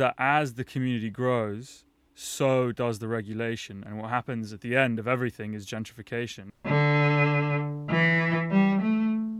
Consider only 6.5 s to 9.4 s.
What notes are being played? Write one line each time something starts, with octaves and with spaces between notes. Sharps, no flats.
D3
E3
G3
A3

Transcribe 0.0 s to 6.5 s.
that as the community grows, so does the regulation. And what happens at the end of everything is gentrification,